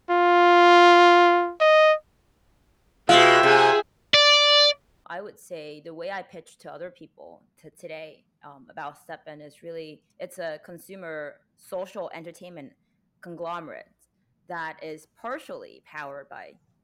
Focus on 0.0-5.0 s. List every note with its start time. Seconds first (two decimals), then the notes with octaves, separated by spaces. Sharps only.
0.10 F4
1.61 D#5
3.09 B2 G#3 F4 E5 G5
3.43 C3 G#4
4.14 D5